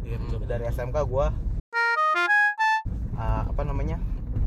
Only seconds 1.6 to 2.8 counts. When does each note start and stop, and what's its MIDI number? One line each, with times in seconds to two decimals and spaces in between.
1.74 1.93 70
1.96 2.11 75
2.15 2.28 65
2.28 2.48 80
2.59 2.76 81